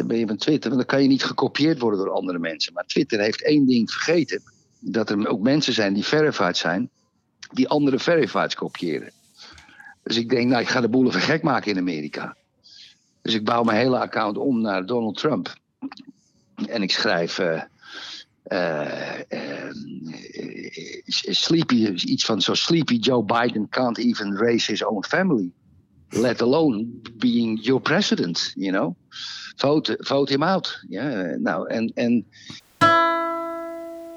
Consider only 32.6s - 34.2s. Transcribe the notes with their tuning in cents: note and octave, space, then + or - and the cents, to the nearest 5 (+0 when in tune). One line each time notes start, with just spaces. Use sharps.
E4 +20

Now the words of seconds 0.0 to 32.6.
Dan ben je van Twitter, want dan kan je niet gekopieerd worden door andere mensen. Maar Twitter heeft één ding vergeten. Dat er ook mensen zijn die verified zijn die andere verifieds kopiëren. Dus ik denk, nou, ik ga de boel even gek maken in Amerika. Dus ik bouw mijn hele account om naar Donald Trump. En ik schrijf. Uh, uh, uh, sleepy, iets van zo sleepy Joe Biden can't even raise his own family. Let alone being your president, you know. Vote, vote him out. Ja, nou, en, en